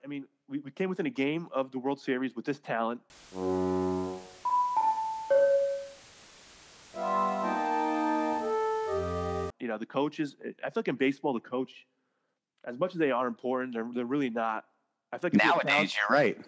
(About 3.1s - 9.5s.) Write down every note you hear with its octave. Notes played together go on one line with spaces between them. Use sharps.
F#2
B5
A5
C#5
G3 B3 F4 E5
A#3 D#4 D#5 G5 A5
A4
F2 G4 D#5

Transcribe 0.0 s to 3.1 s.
I mean, we, we came within a game of the World Series with this talent.